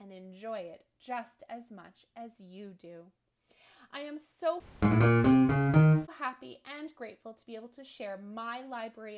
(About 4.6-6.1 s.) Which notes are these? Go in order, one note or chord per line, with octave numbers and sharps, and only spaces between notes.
G#2
A2
A#2
C3
C#3
D#3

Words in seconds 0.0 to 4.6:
and enjoy it just as much as you do. I am so